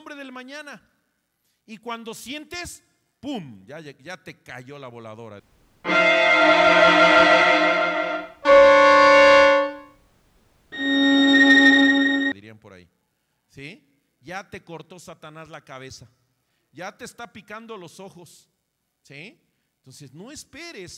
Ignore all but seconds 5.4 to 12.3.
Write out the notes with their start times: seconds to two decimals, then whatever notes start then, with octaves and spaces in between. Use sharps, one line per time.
5.86 F3 D#4 E5 F5
8.46 D4 C5 C#5
10.79 C#4 A#6